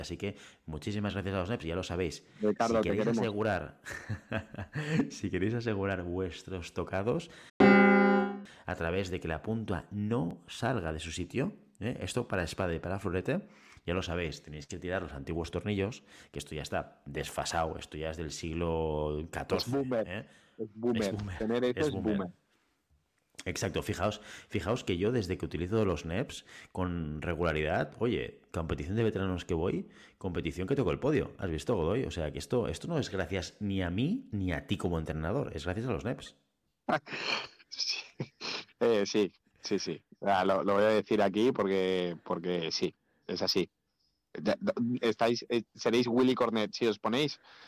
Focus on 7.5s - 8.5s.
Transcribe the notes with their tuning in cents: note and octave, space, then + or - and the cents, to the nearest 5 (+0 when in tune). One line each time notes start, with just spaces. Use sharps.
G3 +45 C4 -10 F#4 +10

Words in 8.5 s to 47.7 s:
a través de que la punta no salga de su sitio, ¿eh? esto para espada y para florete, ya lo sabéis, tenéis que tirar los antiguos tornillos, que esto ya está desfasado, esto ya es del siglo XIV. Es boomer. ¿eh? Es boomer. Tener es boomer. Exacto, fijaos, fijaos que yo desde que utilizo los NEPs con regularidad, oye, competición de veteranos que voy, competición que toco el podio. ¿Has visto, Godoy? O sea que esto, esto no es gracias ni a mí ni a ti como entrenador, es gracias a los NEPs. sí, eh, sí, sí, sí. Lo, voy a decir aquí porque, porque sí, es así. Estáis, eh, seréis Willy Cornet si os ponéis